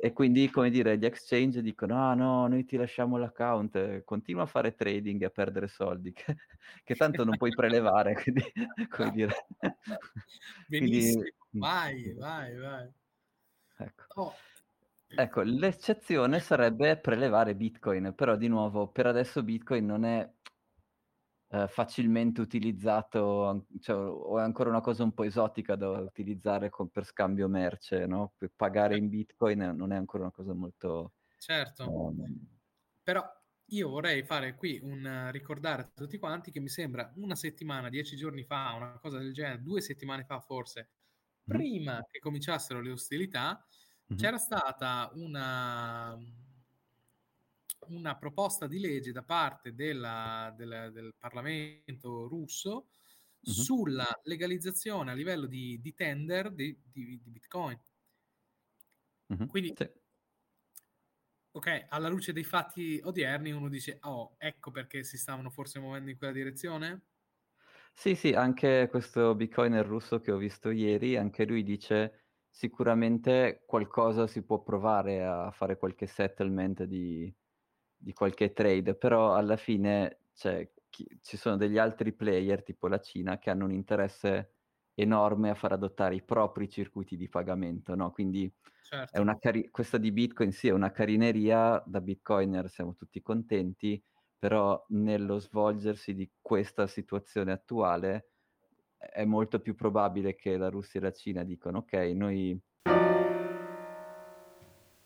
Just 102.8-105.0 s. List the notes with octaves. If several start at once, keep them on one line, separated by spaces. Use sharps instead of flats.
F3 F#3 D#4 D5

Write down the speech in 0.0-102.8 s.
E, e, quindi, come dire, gli exchange dicono, ah no, noi ti lasciamo l'account, continua a fare trading e a perdere soldi, che, che tanto non puoi prelevare, quindi, come dire... Benissimo, quindi, vai, vai, vai. Ecco. Oh, Ecco, l'eccezione sarebbe prelevare Bitcoin, però di nuovo per adesso Bitcoin non è eh, facilmente utilizzato, cioè, o è ancora una cosa un po' esotica da utilizzare con, per scambio merce, no? Pagare in Bitcoin non è ancora una cosa molto... Certo, um... però io vorrei fare qui un ricordare a tutti quanti che mi sembra una settimana, dieci giorni fa, una cosa del genere, due settimane fa forse, mm. prima che cominciassero le ostilità, mm-hmm. c'era stata una, una, proposta di legge da parte della, della, del Parlamento russo mm-hmm. sulla legalizzazione a livello di, di tender di, di, di Bitcoin. Mm-hmm. Quindi, sì. ok, alla luce dei fatti odierni uno dice, oh, ecco perché si stavano forse muovendo in quella direzione? Sì, sì, anche questo bitcoiner russo che ho visto ieri, anche lui dice sicuramente qualcosa si può provare a fare qualche settlement di, di qualche trade, però alla fine cioè, chi, ci sono degli altri player, tipo la Cina, che hanno un interesse enorme a far adottare i propri circuiti di pagamento, no? Quindi certo. cari- questa di Bitcoin sì è una carineria, da Bitcoiner siamo tutti contenti, però nello svolgersi di questa situazione attuale è molto più probabile che la Russia e la Cina dicano ok, noi